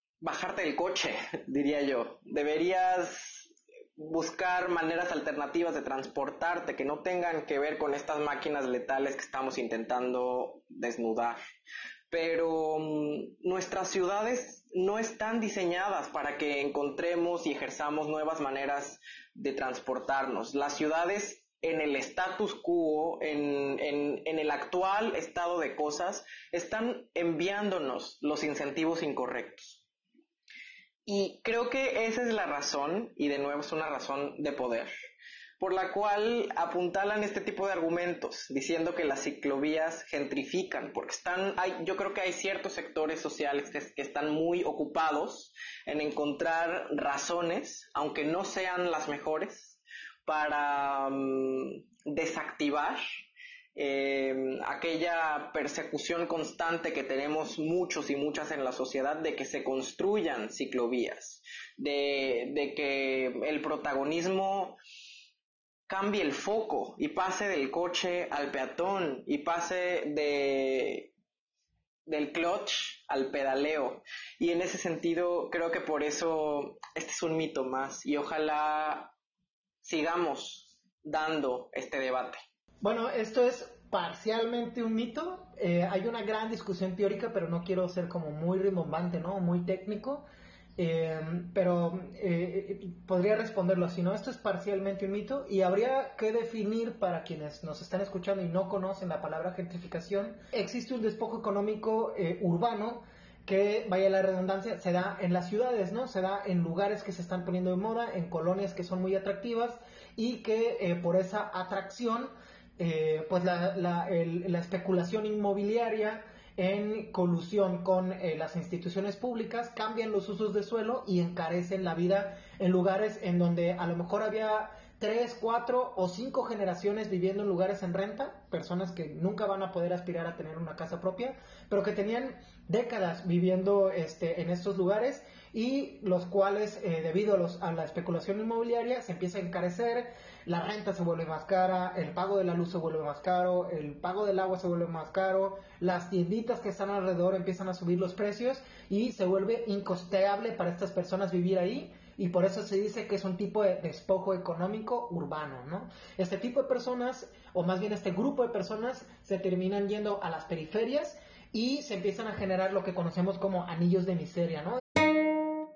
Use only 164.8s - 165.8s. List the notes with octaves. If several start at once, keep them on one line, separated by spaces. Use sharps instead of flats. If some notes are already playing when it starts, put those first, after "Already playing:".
D#4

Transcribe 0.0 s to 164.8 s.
bajarte del coche, diría yo. Deberías buscar maneras alternativas de transportarte que no tengan que ver con estas máquinas letales que estamos intentando desnudar. Pero mm, nuestras ciudades no están diseñadas para que encontremos y ejerzamos nuevas maneras de transportarnos. Las ciudades en el status quo, en, en el actual estado de cosas, están enviándonos los incentivos incorrectos. Y creo que esa es la razón, y de nuevo es una razón de poder, por la cual apuntalan este tipo de argumentos, diciendo que las ciclovías gentrifican, porque están, hay, yo creo que hay ciertos sectores sociales que, están muy ocupados en encontrar razones, aunque no sean las mejores, para mm, desactivar eh, aquella persecución constante que tenemos muchos y muchas en la sociedad de que se construyan ciclovías, de, que el protagonismo cambie el foco y pase del coche al peatón y pase de del clutch al pedaleo. Y en ese sentido, creo que por eso este es un mito más y ojalá sigamos dando este debate. Bueno, esto es parcialmente un mito. Eh, hay una gran discusión teórica, pero no quiero ser como muy rimbombante, ¿no? Muy técnico. Eh, pero eh, podría responderlo así, ¿no? Esto es parcialmente un mito y habría que definir para quienes nos están escuchando y no conocen la palabra gentrificación. Existe un despojo económico urbano que, vaya la redundancia, se da en las ciudades, ¿no? Se da en lugares que se están poniendo de moda, en colonias que son muy atractivas y que por esa atracción eh, pues la, la, la, especulación inmobiliaria en colusión con eh, las instituciones públicas, cambian los usos de suelo y encarecen la vida en lugares en donde a lo mejor había tres, cuatro o cinco generaciones viviendo en lugares en renta, personas que nunca van a poder aspirar a tener una casa propia, pero que tenían décadas viviendo este, en estos lugares y los cuales, eh, debido a, los, a, la especulación inmobiliaria, se empieza a encarecer, la renta se vuelve más cara, el pago de la luz se vuelve más caro, el pago del agua se vuelve más caro, las tienditas que están alrededor empiezan a subir los precios y se vuelve incosteable para estas personas vivir ahí y por eso se dice que es un tipo de despojo económico urbano, ¿no? Este tipo de personas, o más bien este grupo de personas, se terminan yendo a las periferias y se empiezan a generar lo que conocemos como anillos de miseria, ¿no?